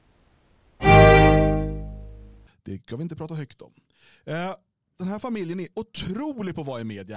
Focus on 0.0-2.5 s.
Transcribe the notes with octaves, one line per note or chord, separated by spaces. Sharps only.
G#1 G#2 D#3 G4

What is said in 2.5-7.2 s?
Det ska vi inte prata högt om. Eh, den här familjen är otrolig på att vara i media.